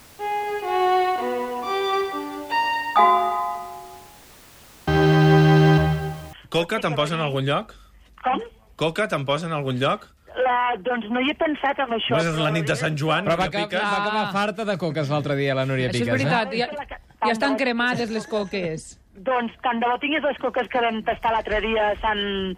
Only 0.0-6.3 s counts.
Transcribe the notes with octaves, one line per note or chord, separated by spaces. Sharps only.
G#4
F#4
B3
G4 D6
D4
A#5
F#4 F5 G#5 D#6
D#2 G4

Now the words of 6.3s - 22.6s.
Coca te'n posa en algun lloc? Com? Coca te'n posa en algun lloc? La, doncs no hi he pensat en això. No és la nit de Sant Joan, però va, que piques. va acabar farta de coques l'altre dia, la Núria Això és Piques. veritat, Eh? ja, ja estan cremades les coques. Doncs tant de bo tingués les coques que vam tastar l'altre dia a Sant...